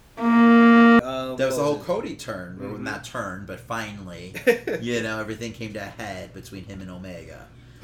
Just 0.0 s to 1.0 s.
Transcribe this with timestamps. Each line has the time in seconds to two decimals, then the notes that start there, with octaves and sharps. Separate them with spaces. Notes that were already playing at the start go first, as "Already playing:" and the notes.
0.21 A#3